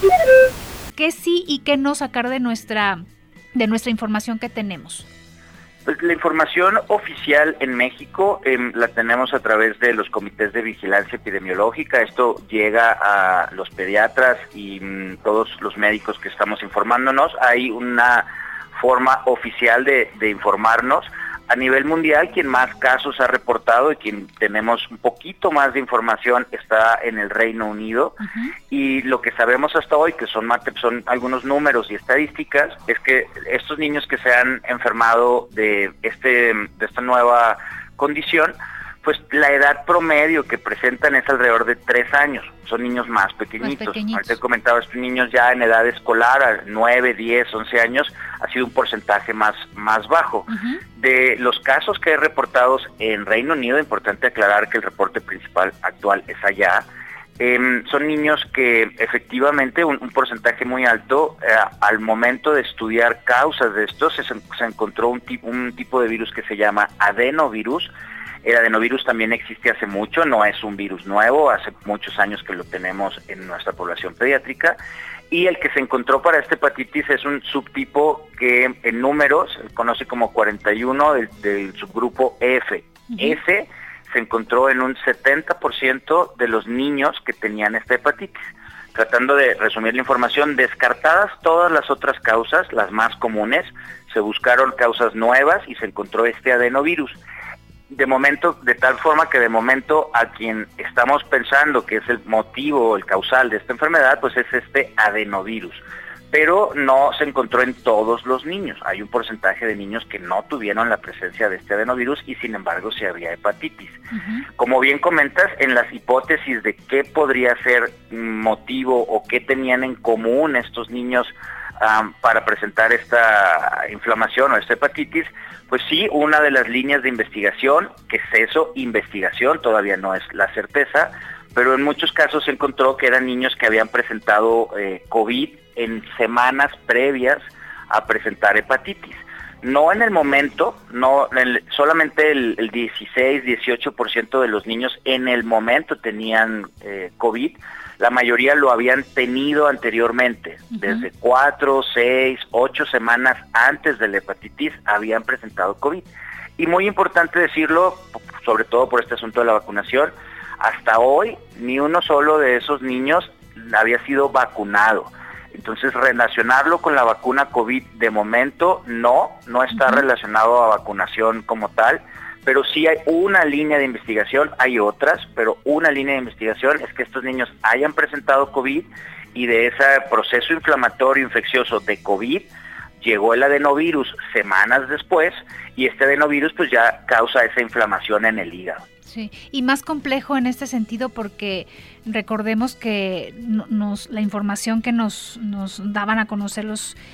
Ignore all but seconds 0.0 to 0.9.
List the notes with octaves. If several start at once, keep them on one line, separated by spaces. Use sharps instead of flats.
G4
F#5
E5
C5